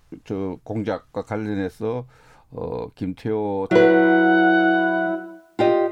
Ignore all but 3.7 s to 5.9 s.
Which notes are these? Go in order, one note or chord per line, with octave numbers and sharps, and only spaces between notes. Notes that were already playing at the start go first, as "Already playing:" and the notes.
F#3 E4 B4 F#5
F4 G4 D#5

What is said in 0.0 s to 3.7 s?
저 공작과 관련해서 어 김태호